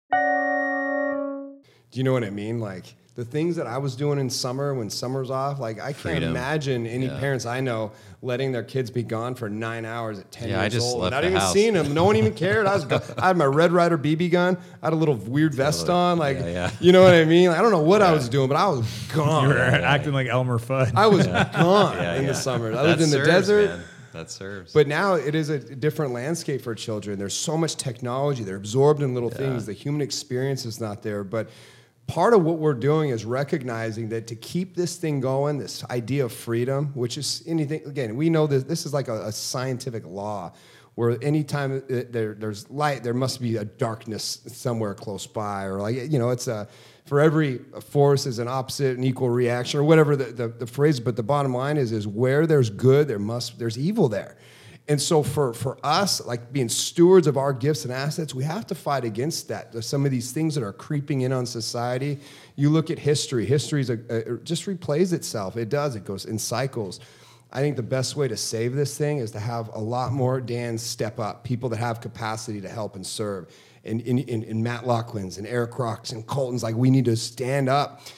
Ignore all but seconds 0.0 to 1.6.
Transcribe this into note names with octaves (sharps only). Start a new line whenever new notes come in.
C#4 D5 F#5 A#6